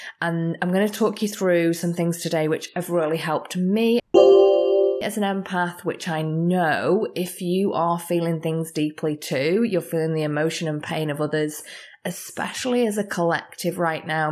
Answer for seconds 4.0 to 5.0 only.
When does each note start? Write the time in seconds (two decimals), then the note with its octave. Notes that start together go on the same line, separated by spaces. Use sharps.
4.14 F4 G4 C5 D5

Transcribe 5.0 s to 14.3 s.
as an empath, which I know if you are feeling things deeply too, you're feeling the emotion and pain of others, especially as a collective right now.